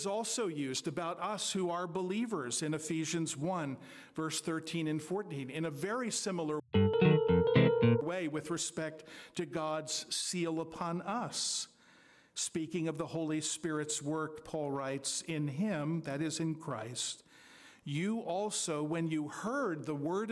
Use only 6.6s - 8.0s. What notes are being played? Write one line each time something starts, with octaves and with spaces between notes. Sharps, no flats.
G2 A4
A#4
D#3 F#3
A4
F2 A#4
B4
C3 E3 G#3 C4
A#4
A#2